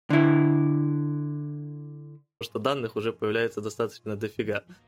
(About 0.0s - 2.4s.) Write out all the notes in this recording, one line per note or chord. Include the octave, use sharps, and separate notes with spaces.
D3 E4